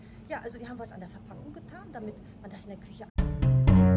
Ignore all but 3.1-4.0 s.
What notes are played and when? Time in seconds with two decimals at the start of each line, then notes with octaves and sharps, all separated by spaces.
3.18 D3
3.42 C3
3.67 F#2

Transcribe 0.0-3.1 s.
Ja, also wir haben was an der Verpackung getan, damit man das in der Küche